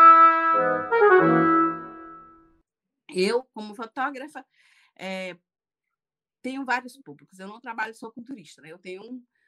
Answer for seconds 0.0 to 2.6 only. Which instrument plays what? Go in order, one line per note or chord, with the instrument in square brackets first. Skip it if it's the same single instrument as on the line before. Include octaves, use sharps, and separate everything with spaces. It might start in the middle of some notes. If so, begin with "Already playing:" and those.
Already playing: [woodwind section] E4
G#2 E3 B3
A#4
G#4
F#4
F#2 E3 A#3 E4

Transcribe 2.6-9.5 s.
eu, como fotógrafa, é, tenho vários públicos. Eu não trabalho só com turista, né? Eu tenho um,